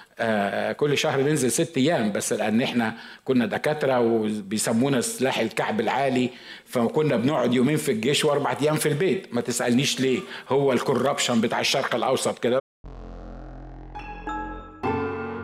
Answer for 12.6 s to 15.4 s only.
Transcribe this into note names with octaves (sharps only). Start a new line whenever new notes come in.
F1
G#5 E7
D#4 E6
F#2 A#2 C#3 F#4 A4 G5 A5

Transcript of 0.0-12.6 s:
آه كل شهر ننزل ست أيام. بس لأن إحنا كنا دكاترة وبيسمونا سلاح الكعب العالي فكنا بنقعد يومين في الجيش وأربع أيام في البيت. ما تسألنيش ليه هو الكوربشن بتاع الشرق الأوسط كده.